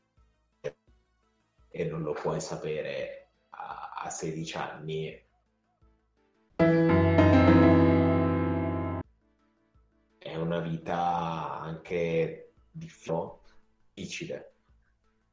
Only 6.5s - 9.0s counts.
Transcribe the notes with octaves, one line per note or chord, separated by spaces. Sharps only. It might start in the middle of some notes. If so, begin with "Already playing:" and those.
E3 E4
F#2
F#2 D#4
C4
E3 D#4
E4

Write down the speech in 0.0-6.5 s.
e non lo puoi sapere a, a 16 anni,